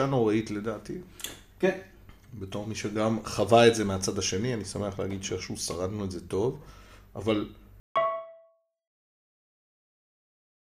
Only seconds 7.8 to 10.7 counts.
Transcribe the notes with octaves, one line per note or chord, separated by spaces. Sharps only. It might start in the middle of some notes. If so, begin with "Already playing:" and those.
E5 C#6